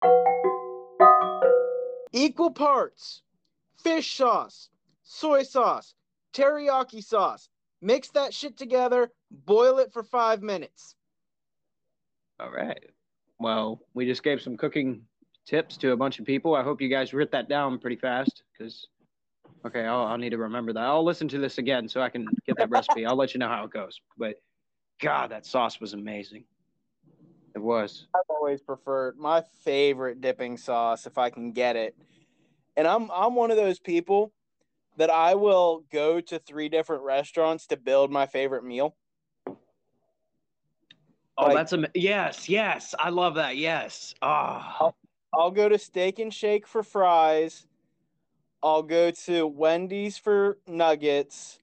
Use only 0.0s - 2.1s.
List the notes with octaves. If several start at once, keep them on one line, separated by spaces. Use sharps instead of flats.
B4 F#5 C#6
G5
F#4
F#4 D#5 F5 F#5 D#6
D6
B4 C5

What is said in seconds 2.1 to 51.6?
Equal parts fish sauce, soy sauce, teriyaki sauce. Mix that shit together. Boil it for five minutes. All right. Well, we just gave some cooking tips to a bunch of people. I hope you guys writ that down pretty fast because, okay, I'll, I'll need to remember that. I'll listen to this again so I can get that recipe. I'll let you know how it goes. But God, that sauce was amazing. It was. I've always preferred my favorite dipping sauce if I can get it. And I'm I'm one of those people that I will go to three different restaurants to build my favorite meal. Oh, Like- that's am- yes, yes. I love that. Yes. Oh, I'll go to Steak and Shake for fries. I'll go to Wendy's for nuggets.